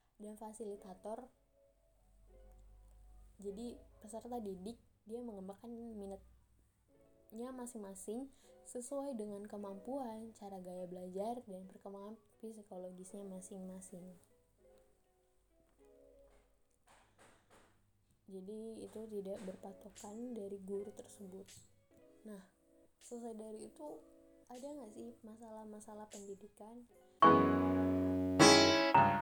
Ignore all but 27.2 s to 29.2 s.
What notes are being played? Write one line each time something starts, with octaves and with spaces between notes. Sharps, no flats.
F#2 E3 G#3 B3 C#6
D#3 G#3 C#4 E4
C#2 G2 A#5